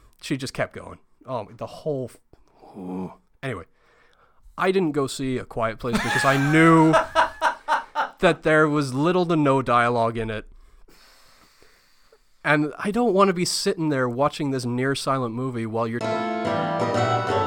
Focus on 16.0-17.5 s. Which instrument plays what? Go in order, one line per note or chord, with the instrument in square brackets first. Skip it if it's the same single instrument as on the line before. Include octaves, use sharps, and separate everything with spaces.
[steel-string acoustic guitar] A3 E4 F4
E3 G3 F4
G3 A4 D#5
A#2 G3 F#4 E5 F#5
E2 G2 A4 C#5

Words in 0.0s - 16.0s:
She just kept going. Oh, the whole. Anyway, I didn't go see A Quiet Place because I knew that there was little to no dialogue in it. And I don't want to be sitting there watching this near silent movie while you're